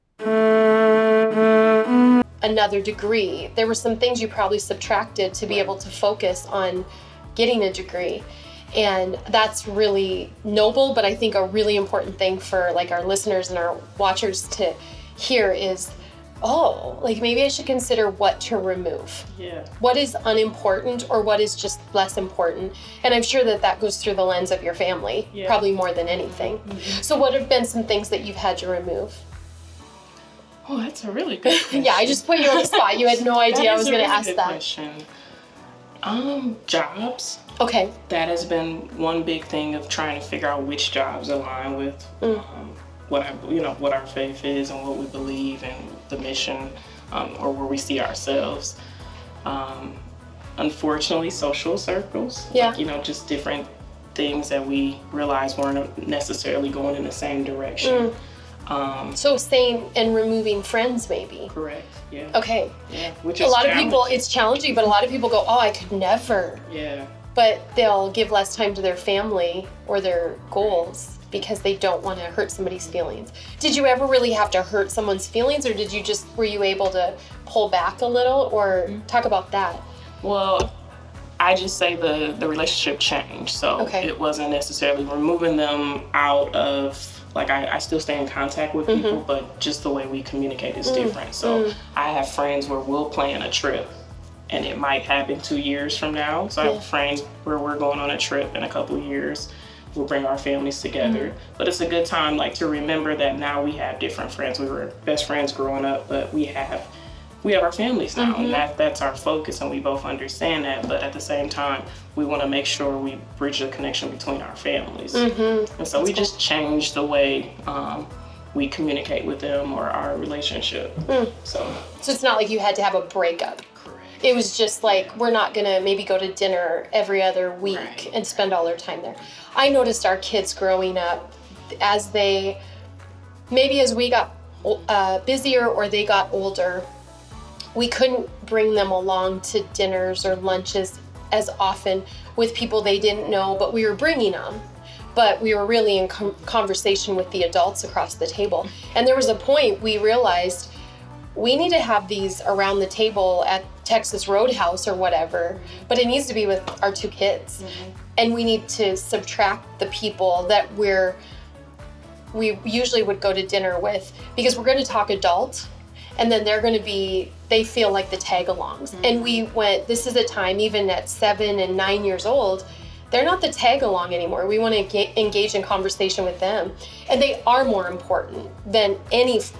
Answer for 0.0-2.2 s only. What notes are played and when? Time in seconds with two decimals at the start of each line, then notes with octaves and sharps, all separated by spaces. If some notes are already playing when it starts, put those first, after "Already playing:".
0.23 A3
1.34 A3
1.89 B3